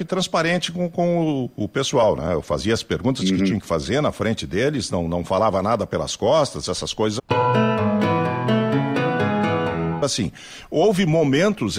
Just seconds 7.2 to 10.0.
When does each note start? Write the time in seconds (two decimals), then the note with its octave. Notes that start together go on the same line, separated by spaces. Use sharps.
7.31 B2 B4
7.55 A3
7.78 G#2
8.01 E3 B3
8.25 B2
8.48 A3
8.72 C#3
8.96 E3 B3
9.20 G#2 G#4
9.43 E3 B3
9.66 E2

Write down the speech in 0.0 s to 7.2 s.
e transparente com, com o, o, pessoal, né? Eu fazia as perguntas uhum. que tinha que fazer na frente deles, não, não falava nada pelas costas, essas coisas